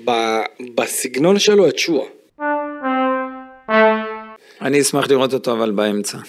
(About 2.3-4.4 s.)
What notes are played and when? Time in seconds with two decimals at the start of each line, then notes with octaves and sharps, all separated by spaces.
2.40 D4
2.83 C4
3.69 A3